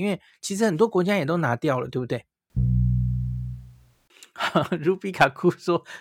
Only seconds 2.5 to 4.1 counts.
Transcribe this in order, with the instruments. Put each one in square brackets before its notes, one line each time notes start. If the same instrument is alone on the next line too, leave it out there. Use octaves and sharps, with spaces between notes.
[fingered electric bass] B1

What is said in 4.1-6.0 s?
哈， 卢比卡库说